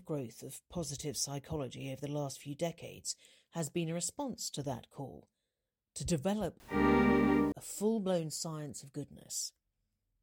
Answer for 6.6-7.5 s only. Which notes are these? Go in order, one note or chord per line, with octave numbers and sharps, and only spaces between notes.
D2 G#3 B3 D4 G4 A#4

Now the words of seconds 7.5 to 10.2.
a full blown science of goodness.